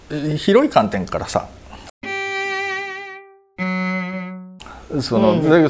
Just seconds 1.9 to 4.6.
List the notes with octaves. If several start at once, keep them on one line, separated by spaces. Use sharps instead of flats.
G4
F#3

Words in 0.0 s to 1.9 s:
広い観点からさ